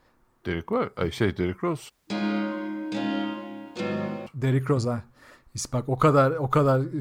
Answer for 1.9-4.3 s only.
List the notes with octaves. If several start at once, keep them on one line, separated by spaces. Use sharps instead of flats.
G#3 C#4 D#4 F4
G#3 C#4 F4
G#2 D#3 F#3 B3 F4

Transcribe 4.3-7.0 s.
Derrick Rose ha. İs- Bak o kadar o kadar